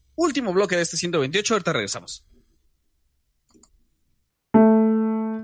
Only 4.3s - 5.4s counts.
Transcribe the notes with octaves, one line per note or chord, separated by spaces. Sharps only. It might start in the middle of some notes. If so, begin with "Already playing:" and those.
A3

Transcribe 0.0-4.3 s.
último bloque de este 128. Ahorita regresamos.